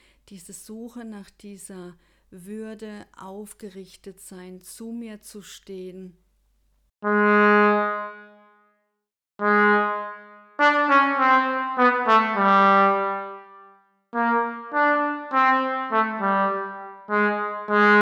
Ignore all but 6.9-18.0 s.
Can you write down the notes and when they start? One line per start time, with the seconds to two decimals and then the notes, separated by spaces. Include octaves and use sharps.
7.05 G#3
9.42 G#3
10.60 D4
10.89 C#4
11.19 C4
11.78 B3
12.07 A3
12.37 G3
14.14 A#3
14.74 D4
15.33 C4
15.92 A3
16.21 G3
17.10 G#3
17.69 G#3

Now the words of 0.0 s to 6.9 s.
diese Suche nach dieser Würde, aufgerichtet sein, zu mir zu stehen,